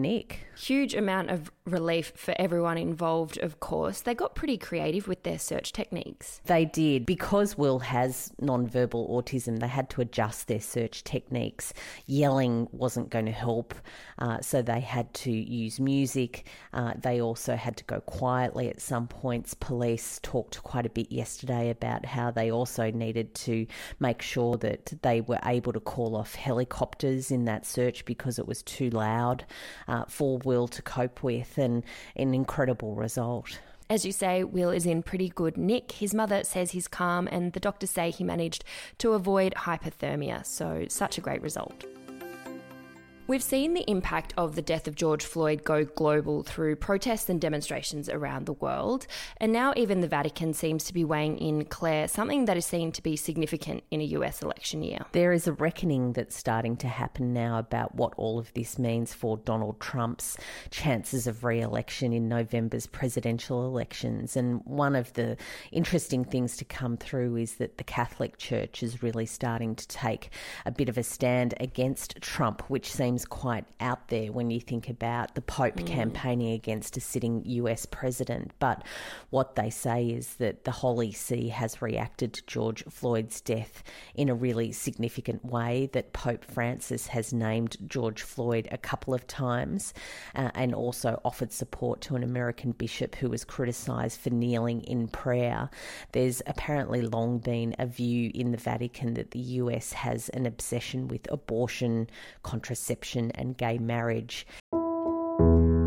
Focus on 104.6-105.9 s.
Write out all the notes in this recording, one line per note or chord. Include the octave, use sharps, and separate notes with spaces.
E4
E4
E2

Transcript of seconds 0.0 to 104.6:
nick. Huge amount of relief for everyone involved, of course. They got pretty creative with their search techniques. They did. Because Will has nonverbal autism, they had to adjust their search techniques. Yelling wasn't going to help, uh, so they had to use music. Uh, they also had to go quietly at some points. Police talked quite a bit yesterday about how they also needed to make sure that they were able to call off helicopters in that search because it was too loud uh, for Will to cope with, and an incredible result. As you say, Will is in pretty good nick. His mother says he's calm, and the doctors say he managed to avoid hypothermia, so such a great result. We've seen the impact of the death of George Floyd go global through protests and demonstrations around the world, and now even the Vatican seems to be weighing in, Claire, something that is seen to be significant in a US election year. There is a reckoning that's starting to happen now about what all of this means for Donald Trump's chances of re election in November's presidential elections. And one of the interesting things to come through is that the Catholic Church is really starting to take a bit of a stand against Trump, which seems seems quite out there when you think about the Pope mm. campaigning against a sitting US president. But what they say is that the Holy See has reacted to George Floyd's death in a really significant way, that Pope Francis has named George Floyd a couple of times uh, and also offered support to an American bishop who was criticised for kneeling in prayer. There's apparently long been a view in the Vatican that the US has an obsession with abortion, contraception contraception and gay marriage